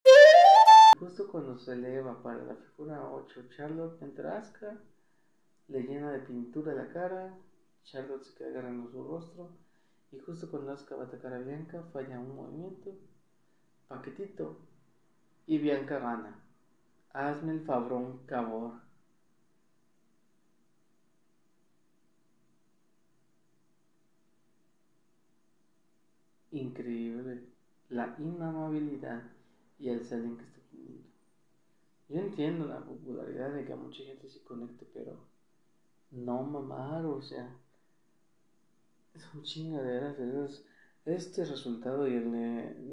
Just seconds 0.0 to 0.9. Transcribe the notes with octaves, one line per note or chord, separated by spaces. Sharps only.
C5
D5
D#5
F5
G5
A5
A5